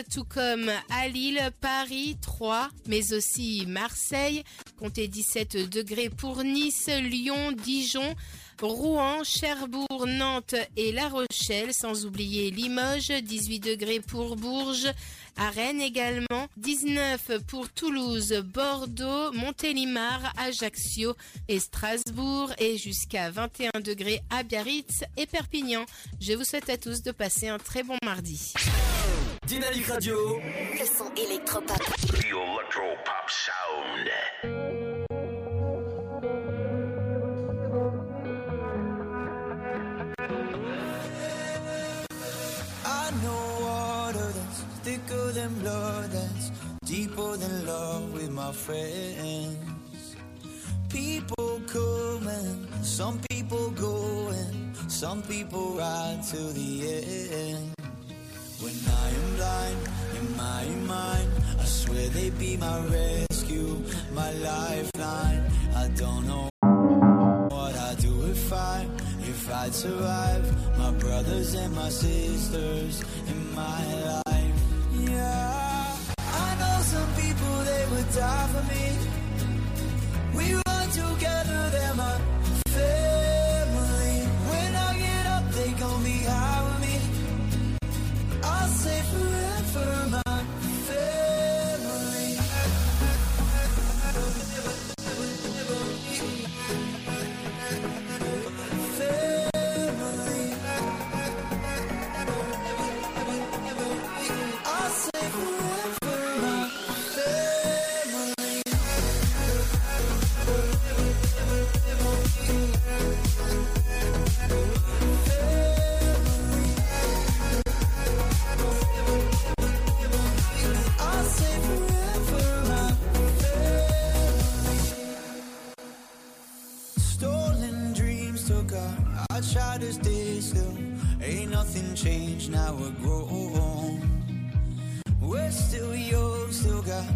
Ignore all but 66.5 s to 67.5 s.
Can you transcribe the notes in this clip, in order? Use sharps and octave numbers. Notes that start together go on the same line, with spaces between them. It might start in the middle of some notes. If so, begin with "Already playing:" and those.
G2
C#4
G2
G2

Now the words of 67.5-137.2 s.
what I'd do if I, if I'd survive. My brothers and my sisters in my life. Would die for me. We run together, they're my grown. We're still young, still got